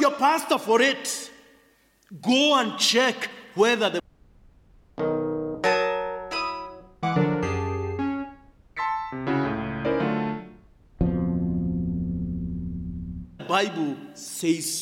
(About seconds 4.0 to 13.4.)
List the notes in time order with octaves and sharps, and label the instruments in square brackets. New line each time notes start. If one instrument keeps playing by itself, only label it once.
[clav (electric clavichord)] B1 D#3
[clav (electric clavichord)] F#3 [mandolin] A#4 A5 D#6
[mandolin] E4 B5 D#6
[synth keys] E3 G#3 F#5 D6
D3 F3 F#3 D4 A#4
F#2 G4 G#4 A5 C7
C#4
[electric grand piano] A5 C6 E6 A6 B6 C#7
C3
C#3 E4 F#4
C#2 A2
C#4 D#4 E4 A#4 C5 D5
D3 F#3 A3 F4 A4
[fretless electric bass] D1 F2 B2 F3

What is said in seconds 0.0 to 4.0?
your pastor for it. Go and check whether the